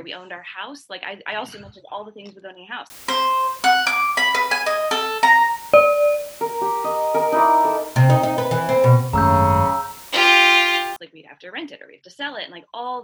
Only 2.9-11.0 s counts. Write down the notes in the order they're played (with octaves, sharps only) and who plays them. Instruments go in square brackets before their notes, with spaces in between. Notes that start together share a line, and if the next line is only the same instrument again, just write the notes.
[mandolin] C5
F#5
D6
B5
B4
G#5
D#5
A4
A#5
[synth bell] D5
[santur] A#4
G4
D#5
A#4 G#5
D#4 E4 D5
A4
[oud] C3
D#4
D#4
B4
E3
C4
B2
[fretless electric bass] G#1 F#2 A3 [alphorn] C#3 [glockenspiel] A#5 E6 G6
[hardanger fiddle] F4 G4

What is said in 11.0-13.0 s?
Like we'd have to rent it or we have to sell it and like all